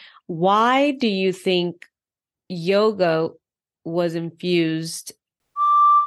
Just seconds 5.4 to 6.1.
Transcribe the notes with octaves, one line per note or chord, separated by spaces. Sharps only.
D6